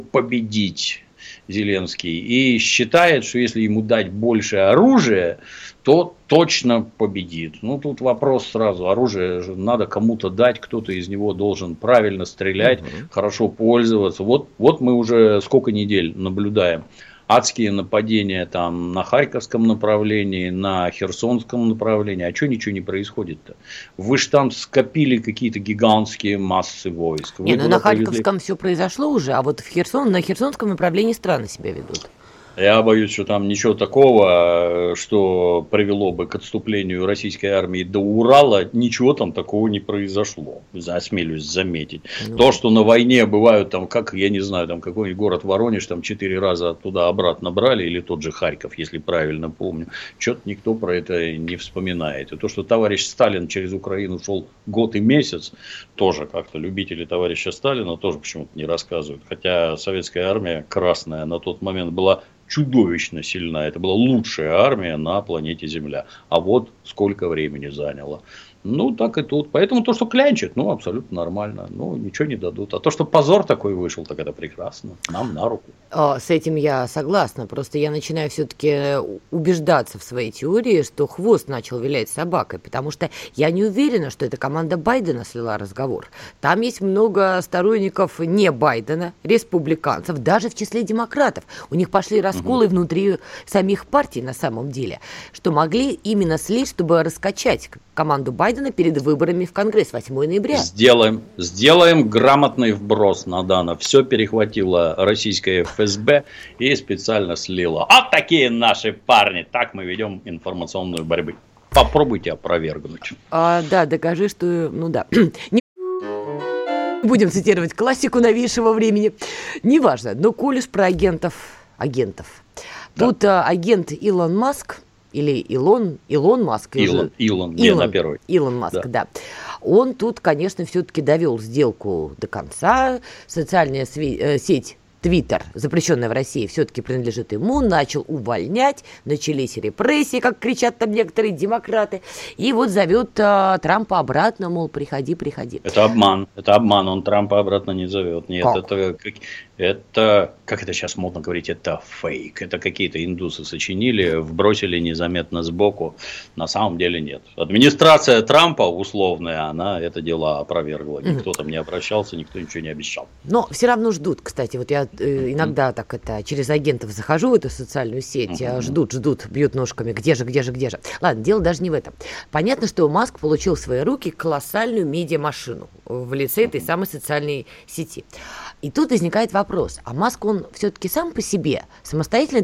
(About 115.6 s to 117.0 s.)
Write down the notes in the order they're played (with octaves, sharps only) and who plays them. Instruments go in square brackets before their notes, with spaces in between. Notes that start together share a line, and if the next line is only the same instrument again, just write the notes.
[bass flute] F#4
[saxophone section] G#2 [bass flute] D#4
[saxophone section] D3
F#4 B4
[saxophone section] D4 E4 F5 [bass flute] C5
[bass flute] F4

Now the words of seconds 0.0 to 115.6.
победить. Зеленский и считает, что если ему дать больше оружия, то точно победит. Ну, тут вопрос сразу. Оружие надо кому-то дать, кто-то из него должен правильно стрелять, угу. хорошо пользоваться. Вот, вот мы уже сколько недель наблюдаем адские нападения там на Харьковском направлении, на Херсонском направлении. А что ничего не происходит-то? Вы же там скопили какие-то гигантские массы войск. Вы не, ну на Харьковском привезли... все произошло уже, а вот в Херсон, на Херсонском направлении страны себя ведут. Я боюсь, что там ничего такого, что привело бы к отступлению российской армии до Урала, ничего там такого не произошло. Осмелюсь заметить. Ну. То, что на войне бывают там, как, я не знаю, там какой-нибудь город Воронеж, там четыре раза туда обратно брали, или тот же Харьков, если правильно помню. Что-то никто про это не вспоминает. И то, что товарищ Сталин через Украину шел год и месяц, тоже как-то любители товарища Сталина тоже почему-то не рассказывают. Хотя советская армия красная на тот момент была чудовищно сильна. Это была лучшая армия на планете Земля. А вот сколько времени заняло. Ну, так и тут. Поэтому то, что клянчит, ну, абсолютно нормально. Ну, ничего не дадут. А то, что позор такой вышел, так это прекрасно. Нам на руку. О, с этим я согласна. Просто я начинаю все-таки убеждаться в своей теории, что хвост начал вилять собакой. Потому что я не уверена, что это команда Байдена слила разговор. Там есть много сторонников не Байдена, республиканцев, даже в числе демократов. У них пошли расколы угу. внутри самих партий на самом деле, что могли именно слить, чтобы раскачать команду Байдена перед выборами в Конгресс 8 ноября. Сделаем, сделаем грамотный вброс, Надана. Все перехватила российская ФСБ и специально слила. А такие наши парни. Так мы ведем информационную борьбу. Попробуйте опровергнуть. А, да, докажи, что... Ну да, не